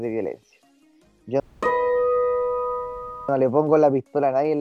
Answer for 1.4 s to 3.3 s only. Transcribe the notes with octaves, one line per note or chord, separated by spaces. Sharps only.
B4 D#5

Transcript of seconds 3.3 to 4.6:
no le pongo la pistola a nadie en